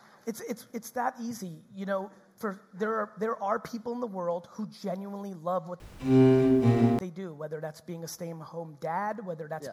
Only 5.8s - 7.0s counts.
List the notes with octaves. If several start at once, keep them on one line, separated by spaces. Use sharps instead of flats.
C3
A#2